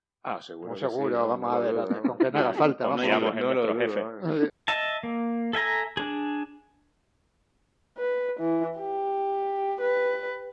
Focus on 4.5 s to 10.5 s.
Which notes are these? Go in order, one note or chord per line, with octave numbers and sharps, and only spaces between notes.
D#5 E5 A5
A#3
A4 E5 G#5 A#5
D4 G#4
B4
E3
G4
B4